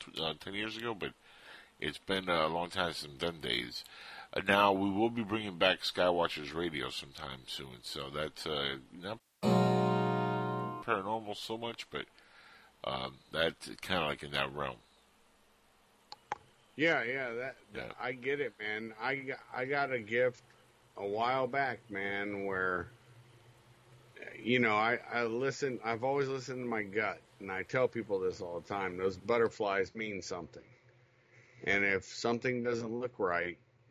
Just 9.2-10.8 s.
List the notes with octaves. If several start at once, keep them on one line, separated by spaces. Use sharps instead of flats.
B2 F#3 G#3 D#4 F4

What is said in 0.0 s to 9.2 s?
uh, ten years ago, but it's been a long time since them days. Uh, now we will be bringing back Skywatchers Radio sometime soon, so that's uh, not